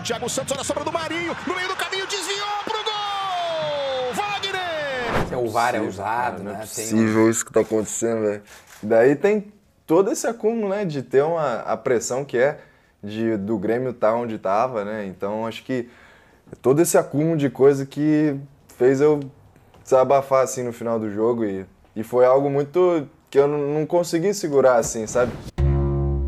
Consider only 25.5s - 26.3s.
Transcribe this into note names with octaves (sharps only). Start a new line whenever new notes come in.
C#2